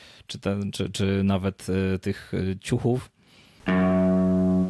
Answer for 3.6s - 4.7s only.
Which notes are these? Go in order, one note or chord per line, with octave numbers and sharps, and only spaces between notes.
F#2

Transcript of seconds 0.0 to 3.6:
czy, ten, czy, czy nawet y, tych e, ciuchów.